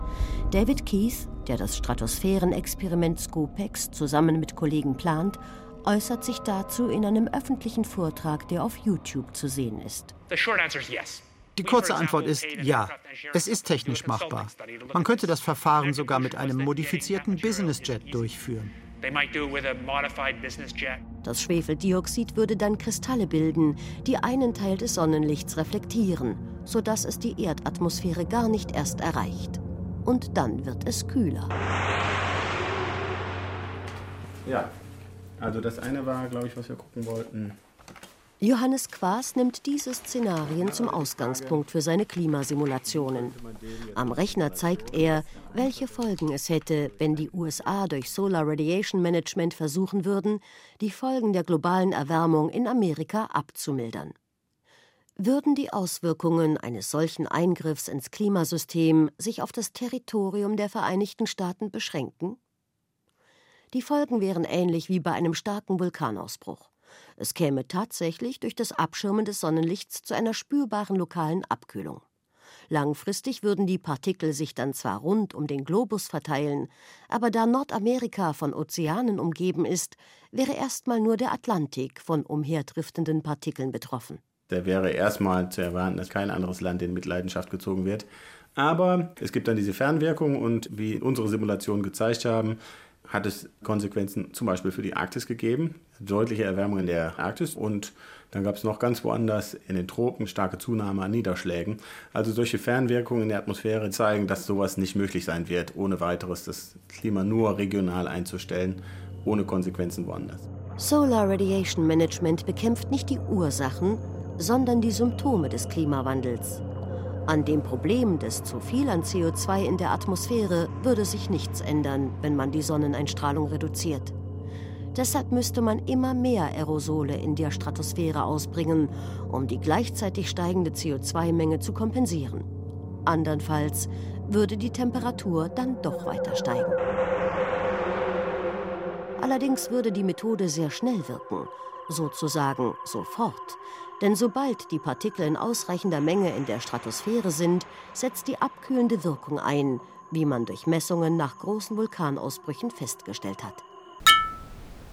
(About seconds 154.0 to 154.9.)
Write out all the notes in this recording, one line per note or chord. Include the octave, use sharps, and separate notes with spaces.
E6 A6 C#7 F#7 G7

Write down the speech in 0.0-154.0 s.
David Keith, der das Stratosphärenexperiment Scopex zusammen mit Kollegen plant, äußert sich dazu in einem öffentlichen Vortrag, der auf YouTube zu sehen ist. Die kurze Antwort ist ja. Es ist technisch machbar. Man könnte das Verfahren sogar mit einem modifizierten Business Jet durchführen. Das Schwefeldioxid würde dann Kristalle bilden, die einen Teil des Sonnenlichts reflektieren, sodass es die Erdatmosphäre gar nicht erst erreicht. Und dann wird es kühler. Ja, also das eine war, glaube ich, was wir gucken wollten. Johannes Quaas nimmt diese Szenarien zum Ausgangspunkt für seine Klimasimulationen. Am Rechner zeigt er, welche Folgen es hätte, wenn die USA durch Solar Radiation Management versuchen würden, die Folgen der globalen Erwärmung in Amerika abzumildern. Würden die Auswirkungen eines solchen Eingriffs ins Klimasystem sich auf das Territorium der Vereinigten Staaten beschränken? Die Folgen wären ähnlich wie bei einem starken Vulkanausbruch. Es käme tatsächlich durch das Abschirmen des Sonnenlichts zu einer spürbaren lokalen Abkühlung. Langfristig würden die Partikel sich dann zwar rund um den Globus verteilen, aber da Nordamerika von Ozeanen umgeben ist, wäre erstmal nur der Atlantik von umherdriftenden Partikeln betroffen. Da wäre erstmal zu erwarten, dass kein anderes Land in Mitleidenschaft gezogen wird. Aber es gibt dann diese Fernwirkung und wie unsere Simulationen gezeigt haben, hat es Konsequenzen zum Beispiel für die Arktis gegeben, deutliche Erwärmung in der Arktis und dann gab es noch ganz woanders in den Tropen starke Zunahme an Niederschlägen. Also solche Fernwirkungen in der Atmosphäre zeigen, dass sowas nicht möglich sein wird, ohne weiteres das Klima nur regional einzustellen, ohne Konsequenzen woanders. Solar Radiation Management bekämpft nicht die Ursachen, sondern die Symptome des Klimawandels. An dem Problem des zu viel an CO2 in der Atmosphäre würde sich nichts ändern, wenn man die Sonneneinstrahlung reduziert. Deshalb müsste man immer mehr Aerosole in der Stratosphäre ausbringen, um die gleichzeitig steigende CO2-Menge zu kompensieren. Andernfalls würde die Temperatur dann doch weiter steigen. Allerdings würde die Methode sehr schnell wirken, sozusagen sofort. Denn sobald die Partikel in ausreichender Menge in der Stratosphäre sind, setzt die abkühlende Wirkung ein, wie man durch Messungen nach großen Vulkanausbrüchen festgestellt hat.